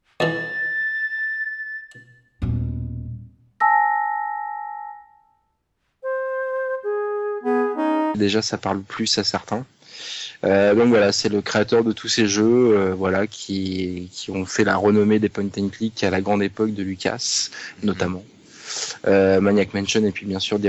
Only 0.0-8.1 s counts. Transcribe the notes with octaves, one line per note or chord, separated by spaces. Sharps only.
F2 E3 A6
D#1 B2
G#5 A5 E6 A#6
C5
G#4
B3 G#4
C#4 D#4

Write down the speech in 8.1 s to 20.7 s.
déjà ça parle plus à certains. Euh, donc voilà, c'est le créateur de tous ces jeux, euh, voilà, qui qui ont fait la renommée des point and click à la grande époque de Lucas, notamment. Euh, Maniac Mansion et puis bien sûr Day